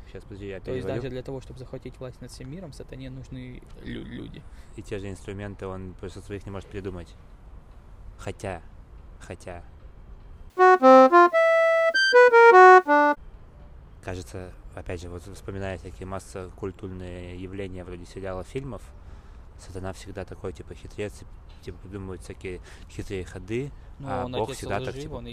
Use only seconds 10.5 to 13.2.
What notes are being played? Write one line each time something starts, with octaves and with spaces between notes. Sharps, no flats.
F#4
C4
F4
E5
G6
B4
A#4
F#4
D4